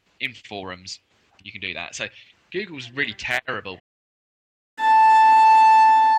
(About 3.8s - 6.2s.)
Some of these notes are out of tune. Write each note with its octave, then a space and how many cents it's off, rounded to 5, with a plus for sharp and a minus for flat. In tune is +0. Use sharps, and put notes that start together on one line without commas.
A5 +0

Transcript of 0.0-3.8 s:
in forums, you can do that. So Google's really terrible.